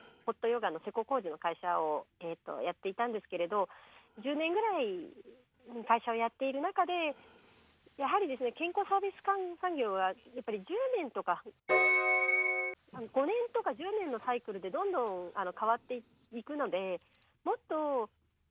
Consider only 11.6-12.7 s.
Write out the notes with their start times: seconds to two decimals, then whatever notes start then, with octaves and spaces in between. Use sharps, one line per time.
11.69 F#4 C5 D#5 C#7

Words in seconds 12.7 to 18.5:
5年とか10年のサイクルでどんどんあの変わって いくのでもっと